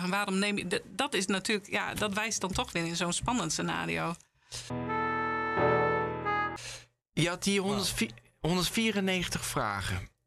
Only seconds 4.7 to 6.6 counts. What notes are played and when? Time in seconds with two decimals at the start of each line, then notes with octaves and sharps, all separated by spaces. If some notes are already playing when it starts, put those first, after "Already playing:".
Already playing: E2 B2
4.89 A4
5.57 E2 B2 A3 D4 F#4
6.25 G#4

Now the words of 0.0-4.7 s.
En waarom neem je... Dat is natuurlijk... Ja, dat wijst dan toch weer in zo'n spannend scenario.